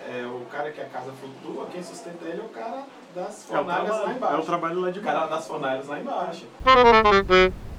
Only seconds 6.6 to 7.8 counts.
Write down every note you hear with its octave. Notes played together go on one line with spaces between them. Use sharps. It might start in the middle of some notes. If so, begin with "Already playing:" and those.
C4
B3
A#3
A3
G#3
G3
F#3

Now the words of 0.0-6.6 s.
É, o cara que a casa flutua, quem sustenta ele é o cara das É fornalhas lá trabalho, embaixo. é o trabalho lá de O cara baixo. das fornalhas lá embaixo.